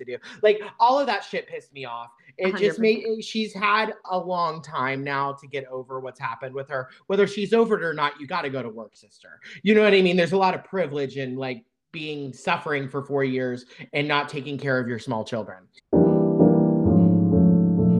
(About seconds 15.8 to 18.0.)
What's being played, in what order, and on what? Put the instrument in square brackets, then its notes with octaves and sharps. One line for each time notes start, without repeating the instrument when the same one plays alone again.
[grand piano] E3 G3 A#3 D4 G4
E3 G3 A#3 D4 G4
G#2 F3 A3 C#4
G#2 F3 A3 C#4
A#2 F3 A3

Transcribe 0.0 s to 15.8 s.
do. Like all of that shit pissed me off. It just 100%. made she's had a long time now to get over what's happened with her. Whether she's over it or not, you got to go to work, sister. You know what I mean? There's a lot of privilege in like being suffering for four years and not taking care of your small children.